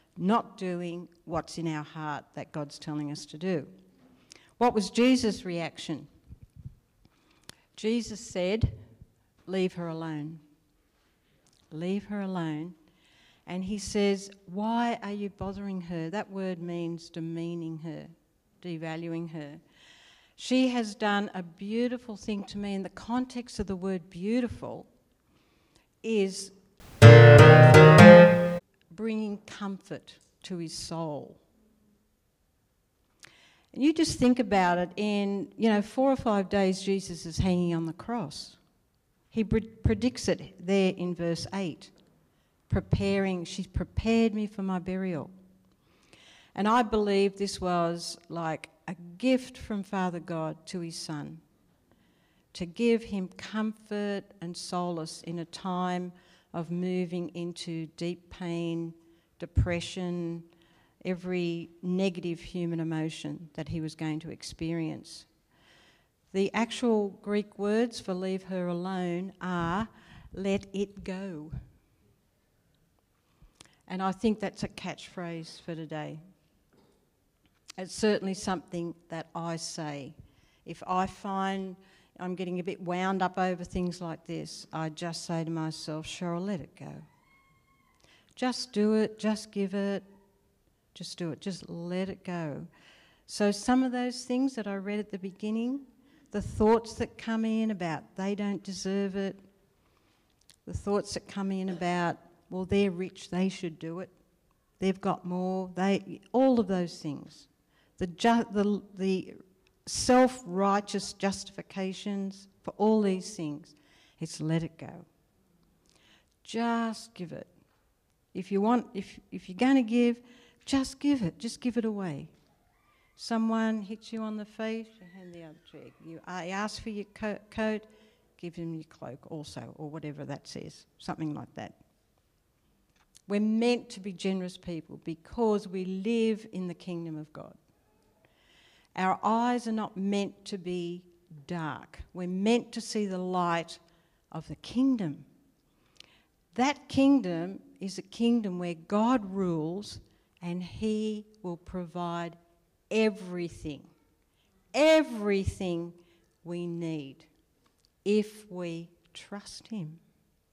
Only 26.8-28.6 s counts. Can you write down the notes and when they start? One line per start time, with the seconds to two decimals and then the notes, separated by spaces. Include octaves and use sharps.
27.02 A#2 D3
27.38 B2 D#3
27.74 D#3 F#3
27.98 F3 G#3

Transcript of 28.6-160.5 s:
bringing comfort to his soul. And you just think about it in, you know, four or five days Jesus is hanging on the cross. He predicts it there in verse 8. Preparing, she's prepared me for my burial. And I believe this was like a gift from Father God to his son to give him comfort and solace in a time of moving into deep pain, depression, every negative human emotion that he was going to experience. The actual Greek words for leave her alone are let it go. And I think that's a catchphrase for today. It's certainly something that I say. If I find I'm getting a bit wound up over things like this, I just say to myself, Cheryl, let it go. Just do it, just give it, just do it, just let it go. So, some of those things that I read at the beginning, the thoughts that come in about they don't deserve it, the thoughts that come in about, well, they're rich, they should do it, they've got more, they, all of those things. The, ju- the, the self righteous justifications for all these things. It's let it go. Just give it. If you want, if, if you're going to give, just give it. Just give it away. Someone hits you on the face, you hand the other cheek. You ask for your coat, give him your cloak also, or whatever that says, something like that. We're meant to be generous people because we live in the kingdom of God. Our eyes are not meant to be dark. We're meant to see the light of the kingdom. That kingdom is a kingdom where God rules and He will provide everything, everything we need if we trust Him